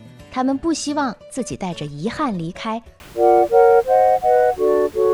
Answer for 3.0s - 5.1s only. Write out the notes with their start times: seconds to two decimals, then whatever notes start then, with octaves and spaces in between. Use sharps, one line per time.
3.14 F4 A#4 D5 F#5
3.50 A#4 C#5 F#5
3.85 C5 D#5 F#5
4.21 B4 D#5 F#5
4.57 D4 F#4 A4 D5
4.93 F#4 A4 C#5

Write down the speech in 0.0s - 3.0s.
他们不希望自己带着遗憾离开，